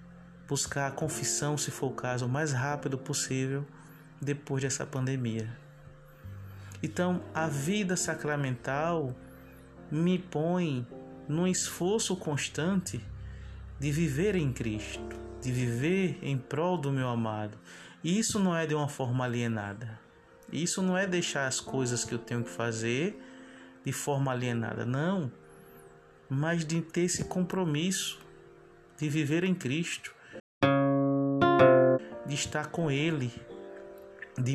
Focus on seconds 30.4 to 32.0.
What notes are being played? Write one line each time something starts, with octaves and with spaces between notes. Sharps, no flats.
C#3
F4
C3